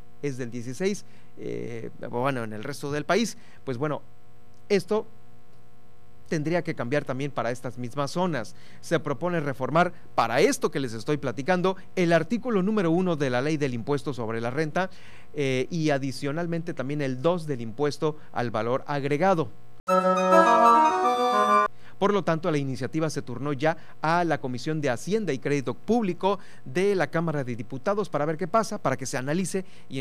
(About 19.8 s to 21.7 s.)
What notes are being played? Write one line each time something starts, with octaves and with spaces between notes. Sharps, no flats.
F#3 E6
F#3
F#3 D#6
E4 E6
A#3 D#6
A#3
E6
D#4
D#6
F#4
B3 D6
B3
G#3
G#3